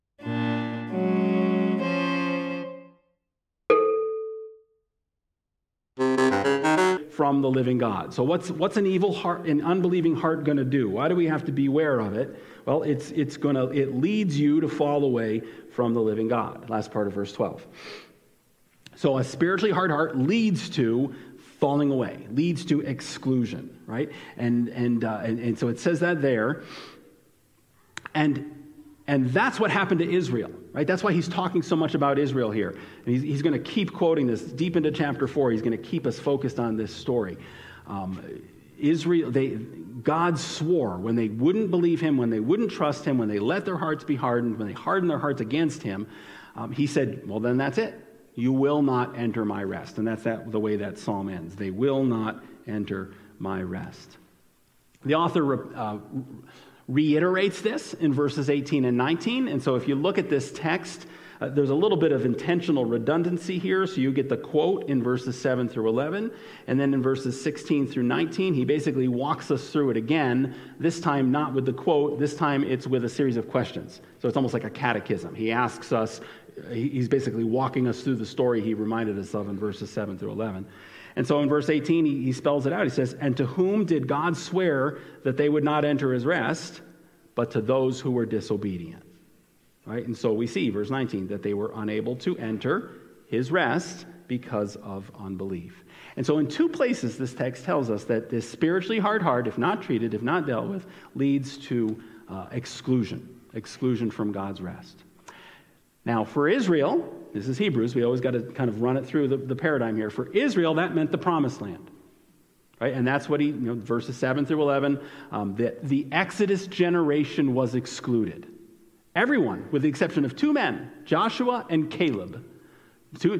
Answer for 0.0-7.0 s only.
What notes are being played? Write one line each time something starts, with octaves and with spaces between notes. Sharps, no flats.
A#2 D4
F#3 G#3 C#4
F3 C#4 C5
A4
C3
C3
G2
C#3
D#3
F#3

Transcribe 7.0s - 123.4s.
from the living God. So, what's, what's an evil heart, an unbelieving heart going to do? Why do we have to beware of it? Well, it's, it's gonna, it leads you to fall away from the living God. Last part of verse 12. So, a spiritually hard heart leads to falling away, leads to exclusion, right? And, and, uh, and, and so it says that there. And, and that's what happened to Israel, right? That's why he's talking so much about Israel here. And he's, he's going to keep quoting this deep into chapter 4. He's going to keep us focused on this story. Um, Israel, they, God swore when they wouldn't believe him, when they wouldn't trust him, when they let their hearts be hardened, when they hardened their hearts against him, um, he said, Well, then that's it. You will not enter my rest. And that's that, the way that psalm ends. They will not enter my rest. The author uh, reiterates this in verses 18 and 19. And so if you look at this text, uh, there's a little bit of intentional redundancy here. So you get the quote in verses 7 through 11. And then in verses 16 through 19, he basically walks us through it again. This time, not with the quote, this time it's with a series of questions. So it's almost like a catechism. He asks us, he's basically walking us through the story he reminded us of in verses 7 through 11. And so in verse 18, he, he spells it out. He says, And to whom did God swear that they would not enter his rest, but to those who were disobedient? Right? And so we see, verse 19, that they were unable to enter his rest because of unbelief. And so, in two places, this text tells us that this spiritually hard heart, if not treated, if not dealt with, leads to uh, exclusion, exclusion from God's rest. Now, for Israel, this is Hebrews, we always got to kind of run it through the, the paradigm here. For Israel, that meant the promised land. Right? And that's what he, you know, verses 7 through 11, um, that the Exodus generation was excluded. Everyone, with the exception of two men, Joshua and Caleb. Two,